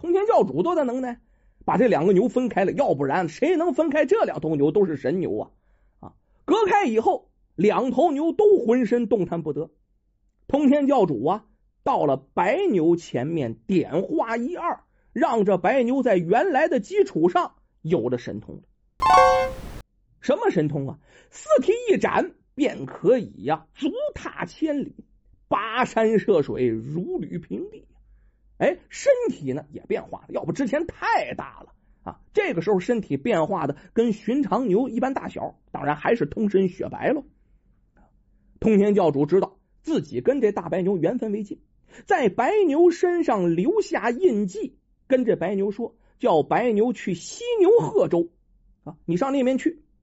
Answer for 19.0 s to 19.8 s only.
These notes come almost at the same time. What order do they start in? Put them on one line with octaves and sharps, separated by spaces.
C6 A5 F#5 C#6 C5